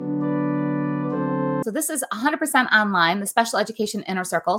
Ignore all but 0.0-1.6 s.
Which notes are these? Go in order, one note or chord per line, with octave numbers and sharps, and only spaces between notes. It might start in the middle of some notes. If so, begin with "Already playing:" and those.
Already playing: D3 F#3 B3 D4
B4 D5
D3 F#3 C4 A4 C5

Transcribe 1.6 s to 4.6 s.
So this is 100% online the special education inner circle.